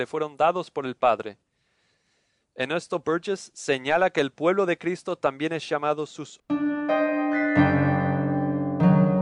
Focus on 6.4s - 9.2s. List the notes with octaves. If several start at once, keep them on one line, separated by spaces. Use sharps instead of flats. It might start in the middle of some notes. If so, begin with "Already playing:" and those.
D4
C5 D#5 G5
F#6 A6 B6 C7
F#1 D4 G5
D#3 F#3